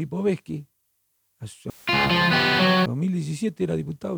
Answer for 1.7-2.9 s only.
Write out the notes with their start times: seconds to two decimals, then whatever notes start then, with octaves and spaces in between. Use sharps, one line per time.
1.89 C#2 F4
2.11 F3
2.31 B3 G4
2.59 F#3